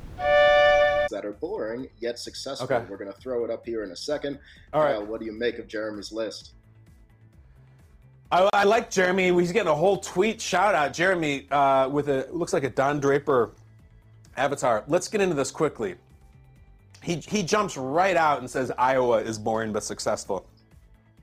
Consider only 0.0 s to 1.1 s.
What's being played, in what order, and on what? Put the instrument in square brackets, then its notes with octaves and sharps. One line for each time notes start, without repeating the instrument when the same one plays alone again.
[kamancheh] D5 F#5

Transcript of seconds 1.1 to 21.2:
that are boring yet successful. Okay. We're going to throw it up here in a second. All right. What do you make of Jeremy's list? I, I like Jeremy. He's getting a whole tweet shout out. Jeremy uh, with a looks like a Don Draper avatar. Let's get into this quickly. He he jumps right out and says Iowa is boring but successful.